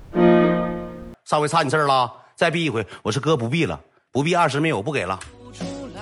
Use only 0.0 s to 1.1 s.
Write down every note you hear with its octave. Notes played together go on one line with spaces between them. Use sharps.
F3 A#3 D#4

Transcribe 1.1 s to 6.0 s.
上回差你事儿了，再币一回。我说哥不币了，不币二十没有，不给了。